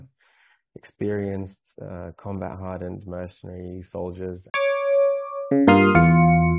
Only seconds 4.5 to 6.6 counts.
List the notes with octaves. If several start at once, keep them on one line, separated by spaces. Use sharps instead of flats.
C#5 D6
C#3
G2 A#3 F4 C6 D#6 F6
E2 F4 C#7